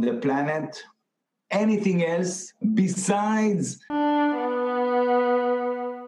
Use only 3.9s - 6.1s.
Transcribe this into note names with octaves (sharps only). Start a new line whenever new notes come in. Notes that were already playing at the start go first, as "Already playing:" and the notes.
Already playing: D4
B3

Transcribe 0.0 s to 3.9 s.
the planet anything else besides